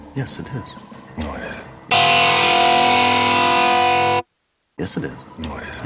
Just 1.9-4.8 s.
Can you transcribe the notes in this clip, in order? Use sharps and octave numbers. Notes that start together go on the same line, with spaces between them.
B3 F4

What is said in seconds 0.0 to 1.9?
Yes, it is. No, it isn't.